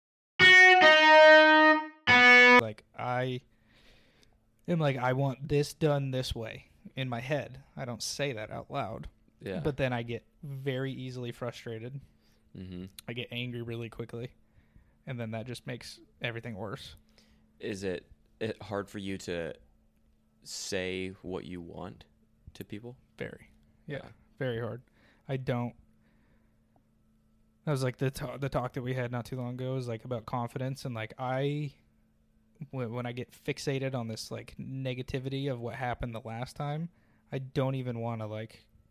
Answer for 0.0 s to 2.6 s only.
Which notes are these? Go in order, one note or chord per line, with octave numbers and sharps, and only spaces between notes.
F#4
D#4
B3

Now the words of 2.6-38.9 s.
like I am like I want this done this way in my head. I don't say that out loud. Yeah. But then I get very easily frustrated. hmm I get angry really quickly. And then that just makes everything worse. Is it, it hard for you to say what you want to people? Very. Yeah. Yeah. Very hard. I don't. That was like the ta- the talk that we had not too long ago is like about confidence and like I when, when I get fixated on this like negativity of what happened the last time, I don't even want to like